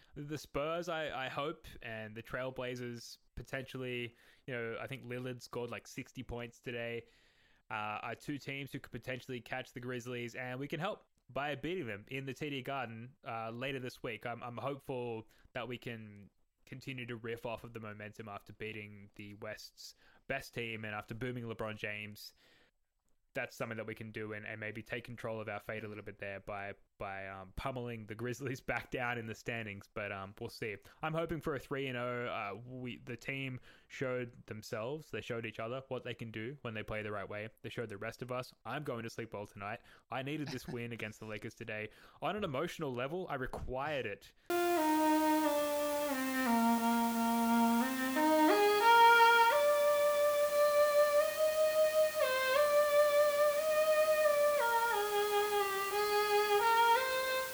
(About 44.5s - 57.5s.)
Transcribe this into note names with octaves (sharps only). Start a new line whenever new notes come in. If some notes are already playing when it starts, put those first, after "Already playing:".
Already playing: F4
D#4
D4
C4
A#3
A#3
A#3
C4
D#4
G#4
A#4
D5
D5
D#5
C5
D5
D#5
D5
A#4
G#4
G4
G#4
A#4
C5